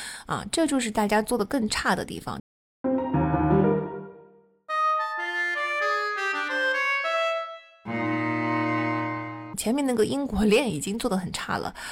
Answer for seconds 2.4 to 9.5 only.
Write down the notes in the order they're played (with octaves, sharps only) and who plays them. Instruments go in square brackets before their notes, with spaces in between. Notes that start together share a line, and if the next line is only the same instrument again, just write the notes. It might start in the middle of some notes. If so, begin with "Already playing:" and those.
[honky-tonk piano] C4
A#5
D#2
D#2
G3
A#4
[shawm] D#5
A5
F4
D5
G#4
G4
D4
C5
C#5
E5
[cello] A#2 D#4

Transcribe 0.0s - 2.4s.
啊，这就是大家做的更差的地方。